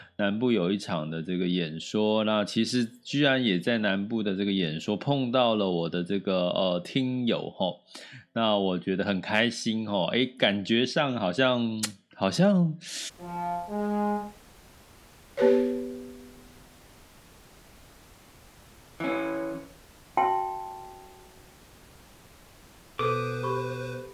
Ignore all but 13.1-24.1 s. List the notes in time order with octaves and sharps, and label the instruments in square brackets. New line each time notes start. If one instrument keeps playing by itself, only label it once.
[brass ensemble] F3
G#3
[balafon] B3 G4 B4 C#5
[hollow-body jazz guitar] E3 C#4
[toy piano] F#4 E5 G5 A5 C6
[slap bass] B2 [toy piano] A4 [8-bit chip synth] B4 C5 [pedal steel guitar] D6 D#6
[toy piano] G4 B5 C#6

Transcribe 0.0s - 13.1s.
南部有一场的这个演说，那其实居然也在南部的这个演说碰到了我的这个呃听友哈，那我觉得很开心哈，诶，感觉上好像好像